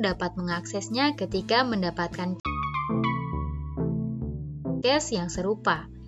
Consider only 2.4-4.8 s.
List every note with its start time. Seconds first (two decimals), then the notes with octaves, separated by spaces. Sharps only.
2.45 D2 C#6 D#6
2.63 C#6
2.74 C6 D6
2.89 C3 E3 A3
3.04 B5 C#6
3.33 D2
3.77 C3 E3 A3
4.22 D2
4.65 C3 E3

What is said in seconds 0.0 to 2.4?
dapat mengaksesnya ketika mendapatkan